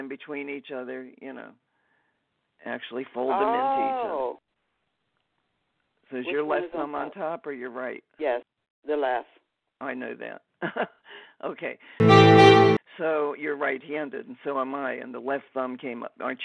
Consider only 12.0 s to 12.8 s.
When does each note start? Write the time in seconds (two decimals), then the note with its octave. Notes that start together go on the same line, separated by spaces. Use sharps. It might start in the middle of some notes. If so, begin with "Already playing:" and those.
Already playing: A2 E3 A3
12.08 G4
12.37 G4